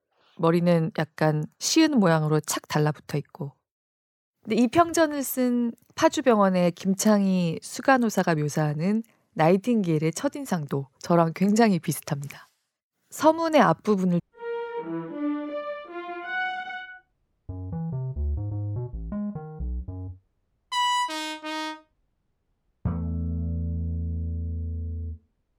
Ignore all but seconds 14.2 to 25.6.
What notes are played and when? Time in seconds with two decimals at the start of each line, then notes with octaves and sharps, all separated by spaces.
14.39 A#4
14.85 E3
15.14 D4
15.51 D5
15.90 F4
16.26 F#5
17.49 F#2
17.72 E3
17.92 C3
18.16 D2
18.37 G#2
18.51 G#2
18.76 B2
18.93 A1
19.12 G#3
19.35 D#3
19.60 B1
19.88 F#2
20.72 B5
21.09 D#4
21.43 D#4
22.85 E2 A3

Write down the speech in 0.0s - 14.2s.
머리는 약간 시옷 모양으로 착 달라붙어 있고. 근데 이 평전을 쓴 파주병원의 김창희 수간호사가 묘사하는 나이팅게일의 첫인상도 저랑 굉장히 비슷합니다. 서문의 앞부분을